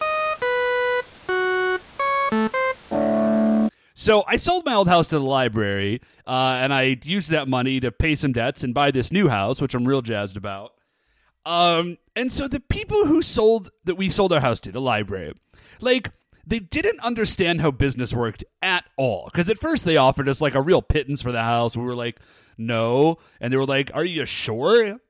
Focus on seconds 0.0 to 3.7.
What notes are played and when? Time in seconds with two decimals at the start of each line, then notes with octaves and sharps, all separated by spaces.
0.01 D#5
0.42 B4
1.29 F#4
2.00 C#5
2.32 A3
2.54 C5
2.91 A2 D3 A3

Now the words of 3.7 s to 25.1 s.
So I sold my old house to the library, uh, and I used that money to pay some debts and buy this new house, which I'm real jazzed about. Um, and so the people who sold that we sold our house to, the library, like they didn't understand how business worked at all. Because at first they offered us like a real pittance for the house. We were like, no, and they were like, are you sure?